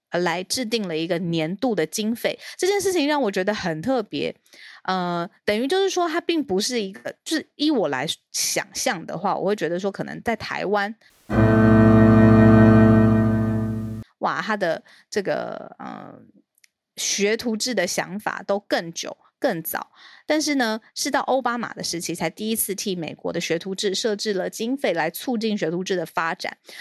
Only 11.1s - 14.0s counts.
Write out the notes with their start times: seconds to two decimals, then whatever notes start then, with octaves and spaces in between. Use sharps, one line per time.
11.30 B1 A2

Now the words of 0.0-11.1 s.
来制定了一个年度的经费。这件事情让我觉得很特别。呃，等于就是说，它并不是一个，就是依我来想象的话，我会觉得说，可能在台湾，